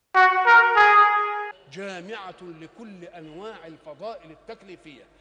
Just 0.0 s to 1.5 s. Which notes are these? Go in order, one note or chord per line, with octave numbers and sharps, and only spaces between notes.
F#4
A#4
G#4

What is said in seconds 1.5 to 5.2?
جامعة لكل أنواع الفضائل التكليفية.